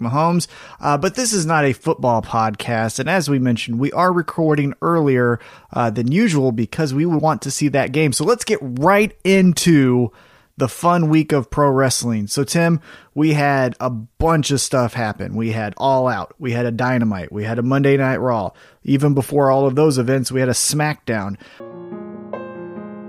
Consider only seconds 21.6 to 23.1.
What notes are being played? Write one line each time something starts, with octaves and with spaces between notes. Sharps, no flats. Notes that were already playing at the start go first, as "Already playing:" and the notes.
Already playing: A#2 C#5
F3
G#3
A#2
A#2 C5
F3
G#3